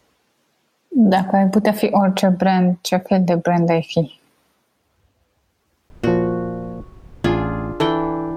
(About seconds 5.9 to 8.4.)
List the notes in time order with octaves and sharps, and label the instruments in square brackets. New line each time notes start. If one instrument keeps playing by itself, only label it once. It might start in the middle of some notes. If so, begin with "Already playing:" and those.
[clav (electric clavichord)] A#2 F3 [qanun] F#4
[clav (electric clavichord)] A1 [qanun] D4 F4 G#4
[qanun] E3 D4 G5 [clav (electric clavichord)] A4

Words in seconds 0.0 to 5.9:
Dacă ai putea fi orice brand, ce fel de brand ai fi?